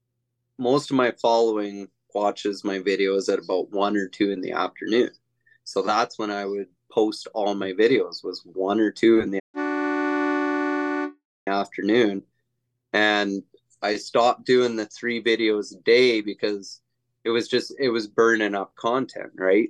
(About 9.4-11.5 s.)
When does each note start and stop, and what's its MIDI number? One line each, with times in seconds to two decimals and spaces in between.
9.56 11.04 62
9.56 11.04 66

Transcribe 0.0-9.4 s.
most of my following watches my videos at about one or two in the afternoon. So that's when I would post all my videos was one or two in the